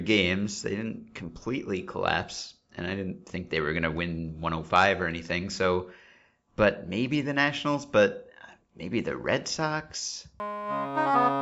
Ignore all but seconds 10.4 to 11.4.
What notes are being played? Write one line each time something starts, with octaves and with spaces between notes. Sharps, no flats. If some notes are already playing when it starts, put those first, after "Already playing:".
Already playing: G#3
C#3
D#4
C#4
C#3 B3